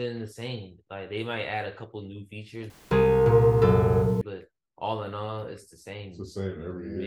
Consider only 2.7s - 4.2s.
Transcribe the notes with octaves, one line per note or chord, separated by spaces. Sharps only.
C2 G#4
A#2
F#2 A4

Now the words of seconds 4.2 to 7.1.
but all in all, it's the same. It's the same every Yeah,